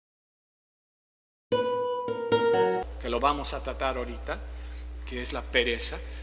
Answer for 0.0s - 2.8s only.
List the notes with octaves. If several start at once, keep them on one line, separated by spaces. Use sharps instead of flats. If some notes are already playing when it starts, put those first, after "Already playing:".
B4
A#4
A#4
F#3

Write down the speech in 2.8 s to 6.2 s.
que lo vamos a tratar ahorita, que es la pereza,